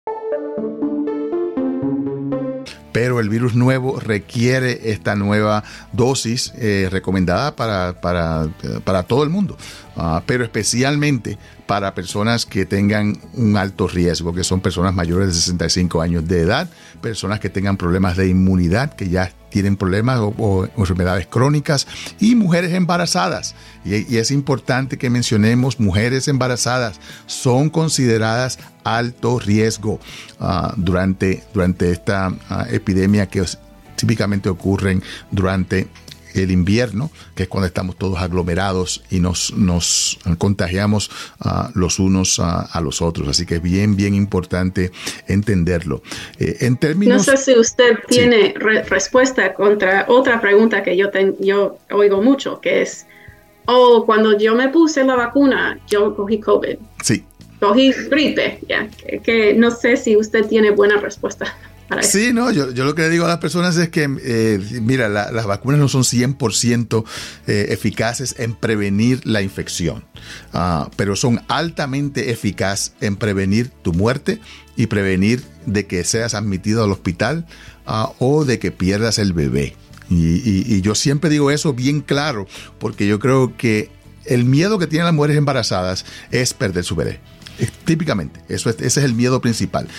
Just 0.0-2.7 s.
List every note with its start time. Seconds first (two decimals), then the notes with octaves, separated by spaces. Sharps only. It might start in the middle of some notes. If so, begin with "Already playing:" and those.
0.07 A4
0.32 D4
0.58 A3
0.82 D4
1.07 A4
1.32 F4
1.57 C4
1.82 C#3
2.06 C#3
2.32 C4